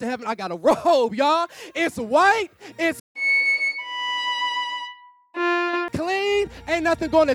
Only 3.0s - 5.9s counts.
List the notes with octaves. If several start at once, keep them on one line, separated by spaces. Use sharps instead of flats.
C#7
B5
F4